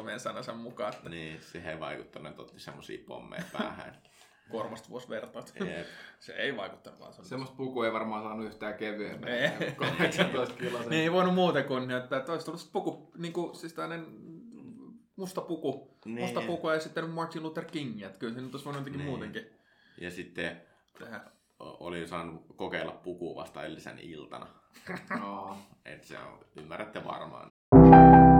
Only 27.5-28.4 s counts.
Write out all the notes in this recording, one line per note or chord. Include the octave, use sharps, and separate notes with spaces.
C2 C3 E3
G5
G5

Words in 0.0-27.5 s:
omien sanansa mukaan, että Niin, siihen ei vaikuttanut, että otti semmosia pommeja päähän. korvasta vuosi vertaat. Jep. Se ei vaikuttanut vaan se Semmoista pukua ei varmaan saanut yhtään kevyemmän. Ei. 18 kiloa. Niin ei voinut muuten kunnioittaa, että olisi tullut puku, niin kuin, siis tämmöinen musta puku, Niin. musta puku ja sitten Martin Luther King, että kyllä se nyt olisi voinut jotenkin Niin. muutenkin Ja sitten tehdä. o- oli saanut kokeilla pukua vasta eilisen iltana. Joo. Et se on, ymmärrätte varmaan.